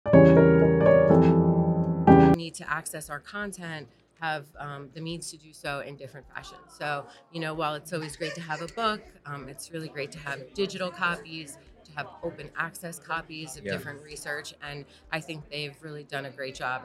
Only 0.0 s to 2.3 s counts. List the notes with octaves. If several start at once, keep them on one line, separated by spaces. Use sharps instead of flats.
D5
E2 C#3 E3 G3 C#5
A#4
A#4
D5
C#5
F2 E3 G3 A4
E2 C#3 G3 G4